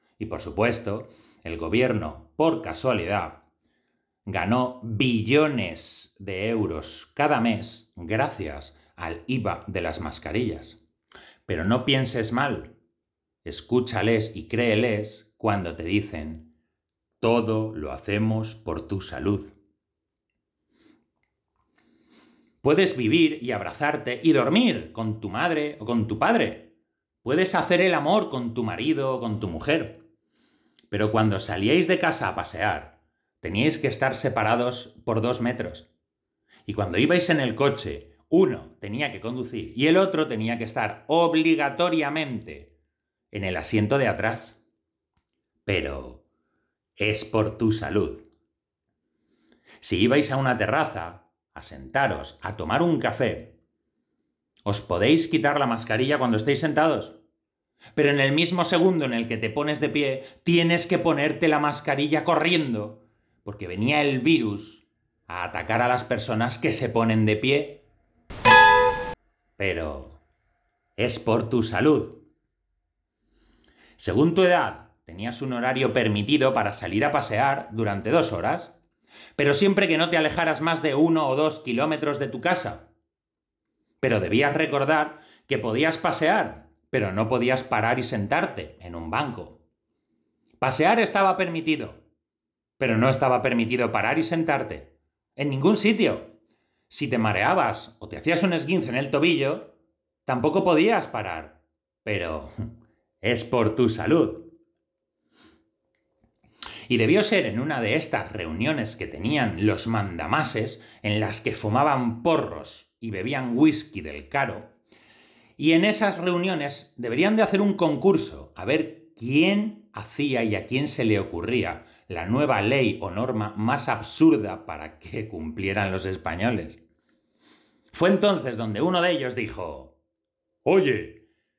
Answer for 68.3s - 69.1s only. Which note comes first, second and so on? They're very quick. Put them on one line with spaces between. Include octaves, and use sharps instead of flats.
B4 A5 G#4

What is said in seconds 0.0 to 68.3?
Y por supuesto, el gobierno, por casualidad, ganó billones de euros cada mes gracias al IVA de las mascarillas. Pero no pienses mal. Escúchales y créeles cuando te dicen, todo lo hacemos por tu salud. Puedes vivir y abrazarte y dormir con tu madre o con tu padre. Puedes hacer el amor con tu marido o con tu mujer. Pero cuando salíais de casa a pasear, teníais que estar separados por dos metros. Y cuando ibais en el coche uno tenía que conducir y el otro tenía que estar obligatoriamente en el asiento de atrás. Pero es por tu salud. Si ibais a una terraza, a sentaros, a tomar un café, ¿os podéis quitar la mascarilla cuando estéis sentados? Pero en el mismo segundo en el que te pones de pie, tienes que ponerte la mascarilla corriendo, porque venía el virus a atacar a las personas que se ponen de pie.